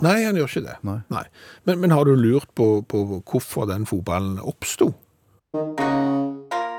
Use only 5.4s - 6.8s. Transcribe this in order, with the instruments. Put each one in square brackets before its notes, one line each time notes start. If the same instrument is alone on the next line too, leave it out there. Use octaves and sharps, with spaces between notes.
[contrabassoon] D#3
[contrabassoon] C#3 [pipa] A#3 D#4 F#4
[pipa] A#3 F4 A#4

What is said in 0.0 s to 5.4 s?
Nei, han gjør ikke det. Nei. Men, men har du lurt på, på hvorfor den fotballen oppsto?